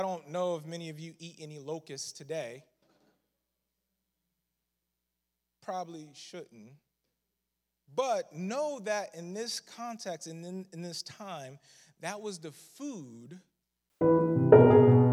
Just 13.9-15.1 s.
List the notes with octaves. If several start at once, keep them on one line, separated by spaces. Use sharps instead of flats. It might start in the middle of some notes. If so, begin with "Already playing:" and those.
E3 B4
E3
C3
B2 A#4
B2 G#4
B2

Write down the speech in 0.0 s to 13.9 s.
don't know if many of you eat any locusts today. Probably shouldn't. But know that in this context and in, in this time, that was the food